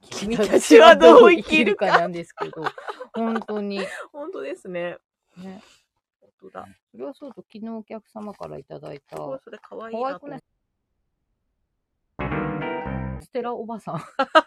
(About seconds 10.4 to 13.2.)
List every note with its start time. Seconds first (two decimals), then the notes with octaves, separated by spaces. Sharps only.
12.19 C2 D3 F#4 G#5
12.32 D3 D#3 G3 A#3 B3
12.61 B3 E4 A#4 G5
12.81 C2 G5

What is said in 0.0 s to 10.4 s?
君たちはどう生きるかなんですけど。本当に。本当ですね。ね。本当だ。それはそうと昨日お客様からいただいた。すごいそれ可愛いくない？